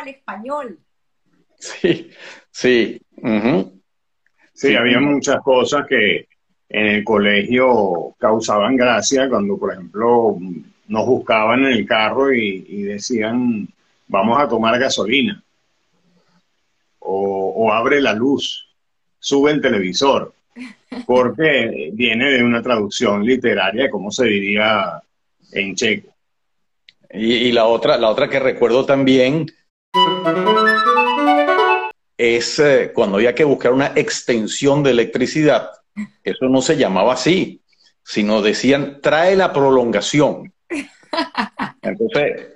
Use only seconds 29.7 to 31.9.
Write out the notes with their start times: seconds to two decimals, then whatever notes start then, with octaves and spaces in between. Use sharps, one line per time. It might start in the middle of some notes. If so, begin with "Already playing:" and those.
29.94 F#3 B5
30.05 E3
30.09 F#3
30.25 E3 E5
30.35 F#3
30.46 A3 B5
30.56 E6
30.66 A6
30.76 E6
30.86 B3 D6
30.96 A5
31.06 B5
31.17 D4
31.26 F#5
31.36 D5
31.47 F#4 E5
31.57 A4 B5
31.62 F#4
31.68 A5